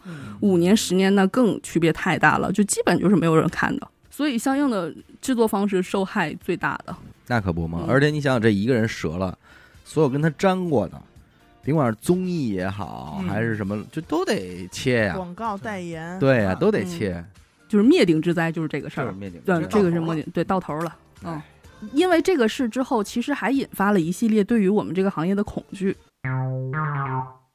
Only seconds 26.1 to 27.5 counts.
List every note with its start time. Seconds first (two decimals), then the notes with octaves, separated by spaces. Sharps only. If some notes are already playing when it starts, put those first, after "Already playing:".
26.24 C3
26.73 D#3
26.84 D3
26.95 C#3
27.05 C3